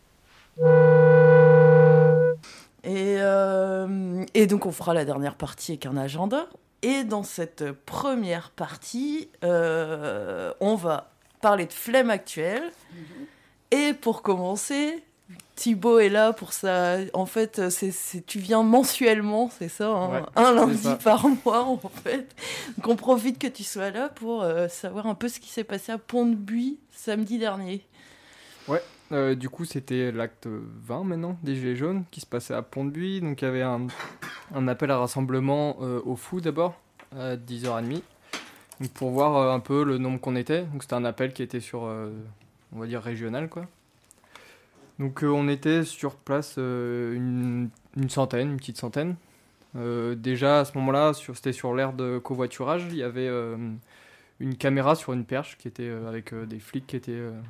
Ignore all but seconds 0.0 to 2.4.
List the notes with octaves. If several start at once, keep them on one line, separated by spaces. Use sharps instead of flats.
D#3 B4